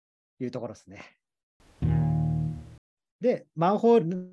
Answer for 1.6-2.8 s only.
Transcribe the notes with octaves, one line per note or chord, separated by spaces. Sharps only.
D#2 A#2